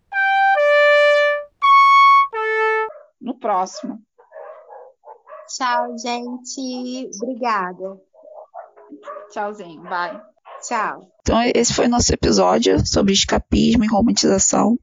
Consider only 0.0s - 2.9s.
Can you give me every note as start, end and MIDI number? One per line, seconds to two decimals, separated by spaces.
0.12 0.54 79
0.56 1.41 74
1.64 2.21 85
2.35 2.83 69